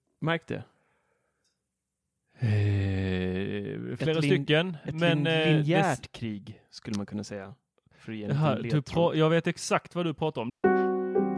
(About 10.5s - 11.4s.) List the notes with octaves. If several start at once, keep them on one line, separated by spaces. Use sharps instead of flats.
G3 C4 F#4 G4
G3 C4 G4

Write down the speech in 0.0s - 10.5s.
märkt det? Eh, flera stycken. Ett men, eh, linjärt det- krig skulle man kunna säga. Här, pra- jag vet exakt vad du pratar om.